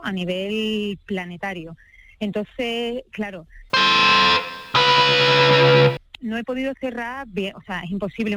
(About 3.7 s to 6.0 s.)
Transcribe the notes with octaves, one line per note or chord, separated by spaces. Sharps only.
A4 C5
C#3 B4